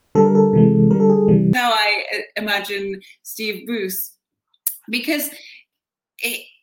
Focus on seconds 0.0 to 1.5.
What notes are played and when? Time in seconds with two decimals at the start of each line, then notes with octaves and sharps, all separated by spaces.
0.15 D3 G3 A4
0.25 A#4
0.35 A4
0.53 C3 E3 G#3
0.91 D3 G3 A#4
1.00 A4
1.10 G#4
1.28 C3 E3 G3